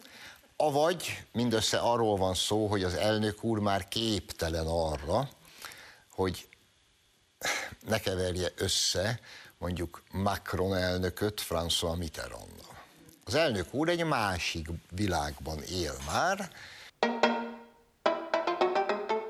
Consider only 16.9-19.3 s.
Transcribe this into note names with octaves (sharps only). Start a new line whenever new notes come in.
A#3 A#4
A#3 A#4
E3 E4
E3 E4
F3 F4
F#3 F#4
G3 G4
G#3 G#4
A3 A4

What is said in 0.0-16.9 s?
Avagy mindössze arról van szó, hogy az elnök úr már képtelen arra, hogy ne keverje össze mondjuk Macron elnököt François Mitterrandnal. Az elnök úr egy másik világban él már,